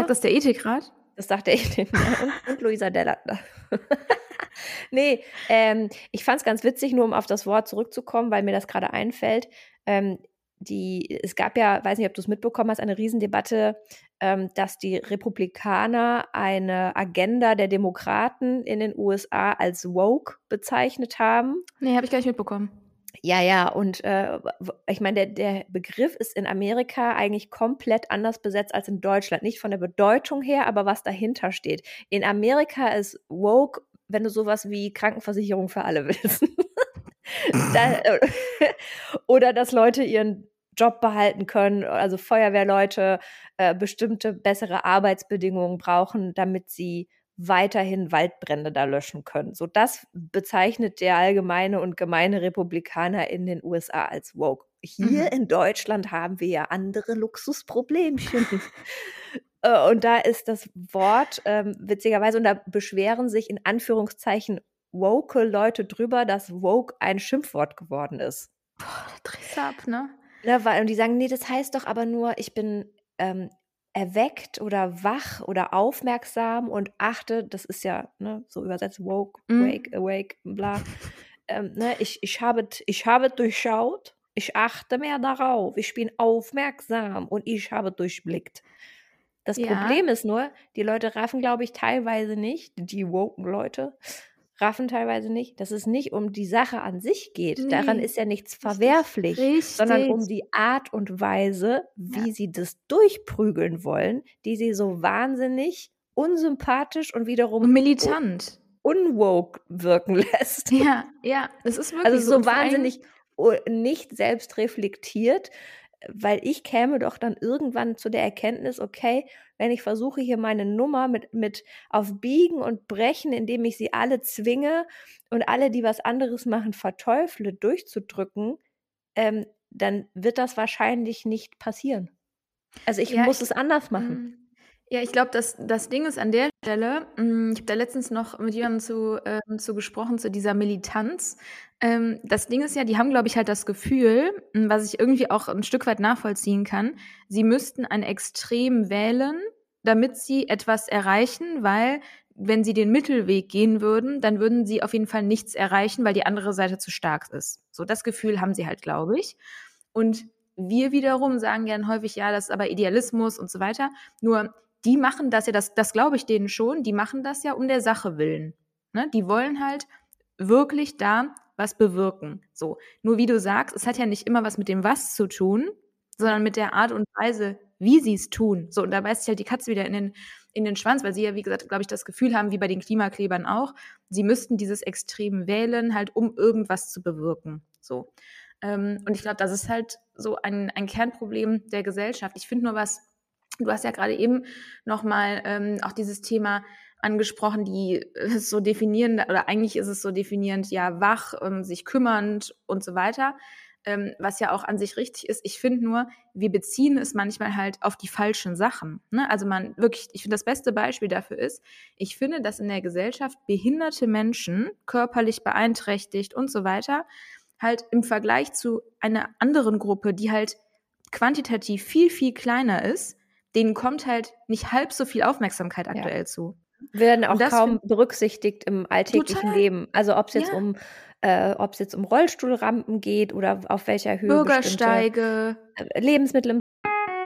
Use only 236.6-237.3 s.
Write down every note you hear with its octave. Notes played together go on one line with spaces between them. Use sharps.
G#4
F#4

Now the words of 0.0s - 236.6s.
Sagt das der Ethikrat? Das sagte ich und, und Luisa Della. nee, ähm, ich fand es ganz witzig, nur um auf das Wort zurückzukommen, weil mir das gerade einfällt. Ähm, die, es gab ja, weiß nicht, ob du es mitbekommen hast, eine Riesendebatte, ähm, dass die Republikaner eine Agenda der Demokraten in den USA als woke bezeichnet haben. Nee, habe ich gar nicht mitbekommen. Ja, ja, und äh, ich meine, der, der Begriff ist in Amerika eigentlich komplett anders besetzt als in Deutschland. Nicht von der Bedeutung her, aber was dahinter steht. In Amerika ist woke, wenn du sowas wie Krankenversicherung für alle willst. da, oder dass Leute ihren Job behalten können, also Feuerwehrleute äh, bestimmte bessere Arbeitsbedingungen brauchen, damit sie weiterhin Waldbrände da löschen können. So das bezeichnet der allgemeine und gemeine Republikaner in den USA als woke. Hier mhm. in Deutschland haben wir ja andere Luxusproblemchen. Äh, und da ist das Wort ähm, witzigerweise, und da beschweren sich in Anführungszeichen woke Leute drüber, dass woke ein Schimpfwort geworden ist. Boah, da drehst ab, ne? Ja, weil, und die sagen, nee, das heißt doch aber nur, ich bin ähm, erweckt oder wach oder aufmerksam und achte, das ist ja ne, so übersetzt woke, mm. wake, awake, bla. Ähm, ne, ich, ich, habe, ich habe durchschaut, ich achte mehr darauf, ich bin aufmerksam und ich habe durchblickt. Das ja. Problem ist nur, die Leute raffen, glaube ich, teilweise nicht, die woken Leute, raffen teilweise nicht, dass es nicht um die Sache an sich geht. Nee. Daran ist ja nichts verwerflich, Richtig. sondern um die Art und Weise, wie ja. sie das durchprügeln wollen, die sie so wahnsinnig unsympathisch und wiederum militant unwoke wirken lässt. Ja, ja, das ist wirklich also so, so wahnsinnig nicht selbst reflektiert, weil ich käme doch dann irgendwann zu der Erkenntnis, okay, wenn ich versuche hier meine Nummer mit, mit auf Biegen und Brechen, indem ich sie alle zwinge und alle, die was anderes machen, verteufle, durchzudrücken, ähm, dann wird das wahrscheinlich nicht passieren. Also ich ja, muss ich, es anders machen. Ja, ich glaube, das, das Ding ist an der Stelle, mm, ich habe da letztens noch mit jemandem zu, äh, zu gesprochen, zu dieser Militanz. Ähm, das Ding ist ja, die haben, glaube ich, halt das Gefühl, mm, was ich irgendwie auch ein Stück weit nachvollziehen kann, sie müssten ein Extrem wählen, damit sie etwas erreichen, weil wenn sie den Mittelweg gehen würden, dann würden sie auf jeden Fall nichts erreichen, weil die andere Seite zu stark ist. So, das Gefühl haben sie halt, glaube ich. Und wir wiederum sagen gern häufig, ja, das ist aber Idealismus und so weiter. Nur die machen das ja, das, das glaube ich denen schon, die machen das ja um der Sache willen. Ne? Die wollen halt wirklich da was bewirken. So. Nur wie du sagst, es hat ja nicht immer was mit dem Was zu tun, sondern mit der Art und Weise, wie sie es tun. So, und da beißt sich halt die Katze wieder in den, in den Schwanz, weil sie ja, wie gesagt, glaube ich, das Gefühl haben, wie bei den Klimaklebern auch, sie müssten dieses Extrem wählen, halt, um irgendwas zu bewirken. So. Ähm, und ich glaube, das ist halt so ein, ein Kernproblem der Gesellschaft. Ich finde nur was Du hast ja gerade eben nochmal ähm, auch dieses Thema angesprochen, die ist so definierend, oder eigentlich ist es so definierend, ja, wach, ähm, sich kümmernd und so weiter, ähm, was ja auch an sich richtig ist. Ich finde nur, wir beziehen es manchmal halt auf die falschen Sachen. Ne? Also man wirklich, ich finde das beste Beispiel dafür ist, ich finde, dass in der Gesellschaft behinderte Menschen, körperlich beeinträchtigt und so weiter, halt im Vergleich zu einer anderen Gruppe, die halt quantitativ viel, viel kleiner ist, denen kommt halt nicht halb so viel Aufmerksamkeit aktuell ja. zu. Werden auch kaum berücksichtigt im alltäglichen total. Leben. Also ob es jetzt ja. um äh, ob es jetzt um Rollstuhlrampen geht oder auf welcher Höhe Bürgersteige, äh, Lebensmittel im